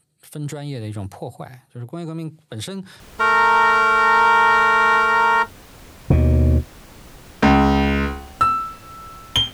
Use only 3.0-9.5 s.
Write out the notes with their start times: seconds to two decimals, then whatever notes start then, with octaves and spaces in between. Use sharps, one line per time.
3.20 A3 A#4 A#5
6.10 D#2 B2
7.42 C#2
8.41 E6
9.36 G7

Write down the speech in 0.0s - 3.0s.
分专业的一种破坏。就是工业革命本身